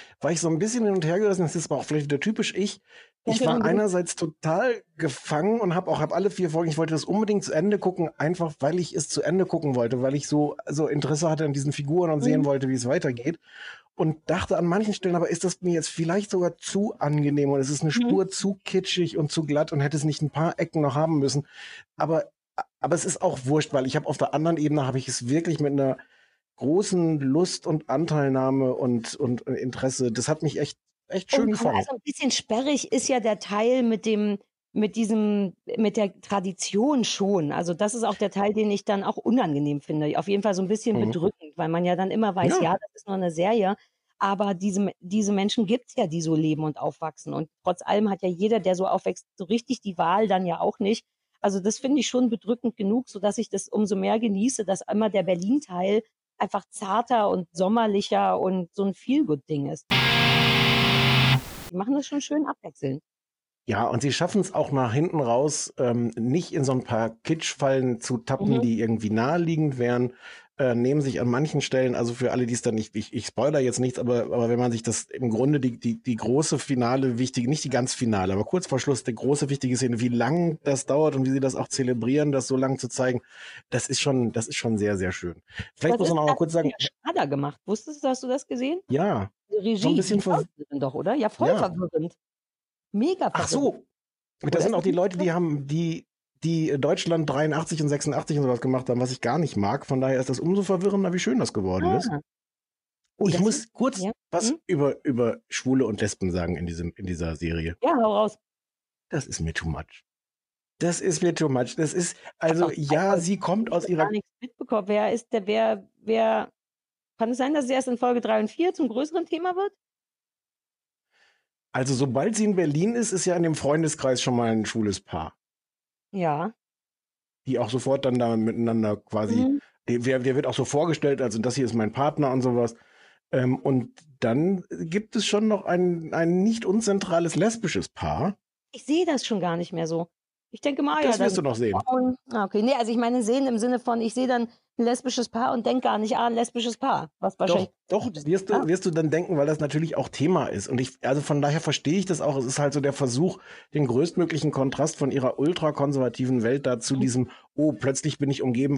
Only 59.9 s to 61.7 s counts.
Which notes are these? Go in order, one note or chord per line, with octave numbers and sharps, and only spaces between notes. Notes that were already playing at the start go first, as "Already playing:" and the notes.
C3 A#3